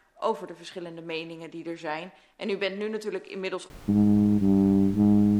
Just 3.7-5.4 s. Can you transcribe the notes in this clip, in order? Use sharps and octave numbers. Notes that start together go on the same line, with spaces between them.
G#2
G2
G#2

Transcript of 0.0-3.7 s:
over de verschillende meningen die er zijn. En u bent nu natuurlijk inmiddels